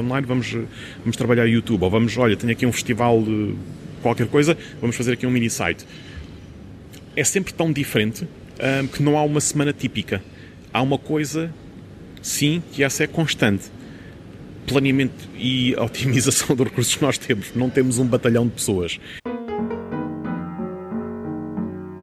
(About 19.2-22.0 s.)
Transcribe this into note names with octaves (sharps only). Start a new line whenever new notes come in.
A#3 B3 B4
G#4
F#1
A#4
D#3 B3 B4
F2 B3 B4
F#3
F#1
D#3
F#2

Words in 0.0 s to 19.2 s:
online, vamos, vamos trabalhar YouTube, ou vamos, olha, tenho aqui um festival de qualquer coisa, vamos fazer aqui um mini site. É sempre tão diferente ah, que não há uma semana típica. Há uma coisa, sim, que essa é constante. Planeamento e otimização dos recursos que nós temos. Não temos um batalhão de pessoas